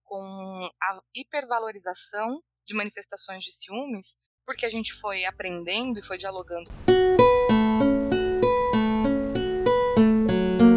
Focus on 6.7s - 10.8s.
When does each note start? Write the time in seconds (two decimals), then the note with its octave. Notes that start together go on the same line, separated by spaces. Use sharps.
6.88 F#4
7.19 B4
7.49 A3
7.80 C#4
8.12 F#4
8.42 B4
8.73 A3
9.04 C#4
9.35 F#4
9.66 B4
9.97 A3
10.29 F#3
10.59 A#3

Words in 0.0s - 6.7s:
com a hipervalorização de manifestações de ciúmes, porque a gente foi aprendendo e foi dialogando